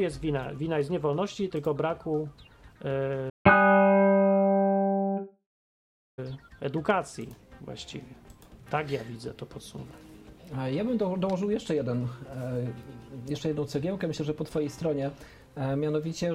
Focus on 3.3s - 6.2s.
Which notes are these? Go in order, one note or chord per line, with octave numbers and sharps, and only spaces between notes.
G3 G#5 D#6 F#6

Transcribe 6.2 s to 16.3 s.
edukacji właściwie. Tak ja widzę to podsumowanie. Ja bym do, dołożył jeszcze jeden, e, jeszcze jedną cegiełkę, myślę, że po Twojej stronie, e, mianowicie,